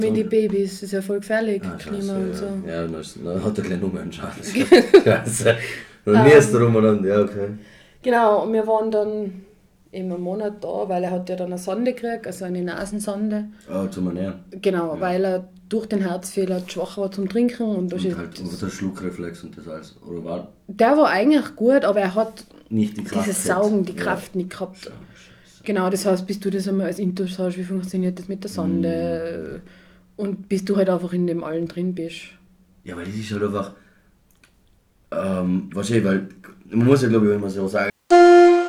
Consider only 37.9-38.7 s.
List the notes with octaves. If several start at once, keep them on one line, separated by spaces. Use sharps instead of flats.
F4